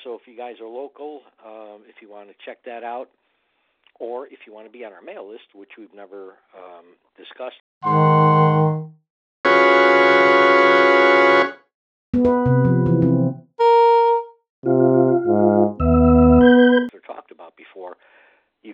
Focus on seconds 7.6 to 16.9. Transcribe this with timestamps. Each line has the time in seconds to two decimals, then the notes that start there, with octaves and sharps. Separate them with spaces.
7.84 G#2 D#3 F#5 C6
9.45 C#4 F4 F#4 G#4 B4 C#5
12.14 B3
12.25 B4
12.46 C3
12.65 F3
12.86 E3
13.02 C4
13.60 A#4
14.66 C3 F4
15.28 G#2
15.80 D#2 B3 E5
16.41 B4 G6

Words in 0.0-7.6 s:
So if you guys are local, um, if you want to check that out, or if you want to be on our mail list, which we've never um, discussed